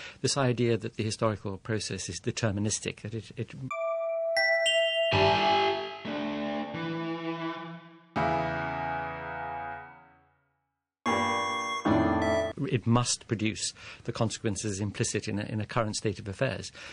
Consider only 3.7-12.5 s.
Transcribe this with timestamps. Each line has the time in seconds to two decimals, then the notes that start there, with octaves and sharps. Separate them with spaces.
3.71 E5 D6
4.37 G5 B6
4.66 F7 G7
5.13 G#1 G2 G3 G4 G#5 A5
6.05 A3 D4
6.74 E3
8.16 E2 C#3 E3 E4
11.06 G2 A#2 C#6 C7
11.85 F2 A2 D#3 C#4 D4 D5
12.22 E5